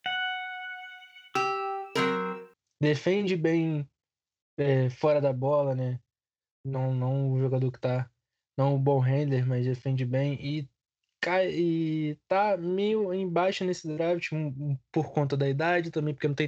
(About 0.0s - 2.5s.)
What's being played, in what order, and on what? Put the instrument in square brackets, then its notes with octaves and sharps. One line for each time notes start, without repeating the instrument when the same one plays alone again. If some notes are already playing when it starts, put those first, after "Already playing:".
[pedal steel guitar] F#5
[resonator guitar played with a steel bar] G4 [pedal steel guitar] E6
[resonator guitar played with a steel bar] F#3 C4 A#4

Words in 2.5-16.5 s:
defende bem é, fora da bola, né? Não, não o jogador que tá, não o bom handler, mas defende bem e e tá meio embaixo nesse draft um, por conta da idade também, porque não tem